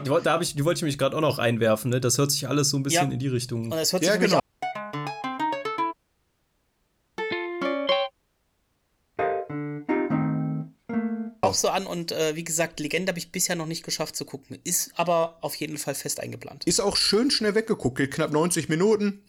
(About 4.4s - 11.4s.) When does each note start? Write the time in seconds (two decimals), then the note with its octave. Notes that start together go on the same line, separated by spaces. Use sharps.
4.62 F#5
4.75 G#3
4.93 D3
5.07 G#5
5.24 C4
5.39 D#4
5.52 C#5
5.65 A4
5.78 E4
7.18 A4
7.32 F4
7.61 C#4 D5
7.89 C#5 G5 C6
9.19 G4 A4 A#4 C5 D#5 F5
9.50 D3
9.89 C4 D#4 F4 G4
10.10 D#3 A3 C4 D#4
10.89 A3 A#3